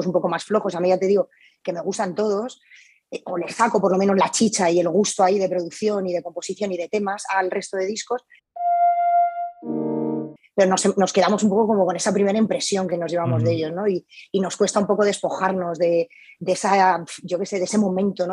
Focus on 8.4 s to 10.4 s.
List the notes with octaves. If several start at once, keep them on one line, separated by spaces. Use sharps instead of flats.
F5
D3 G3 A#3 D4 D#4 F#4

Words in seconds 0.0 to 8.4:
un poco más flojos, a mí ya te digo que me gustan todos, eh, o le saco por lo menos la chicha y el gusto ahí de producción y de composición y de temas al resto de discos,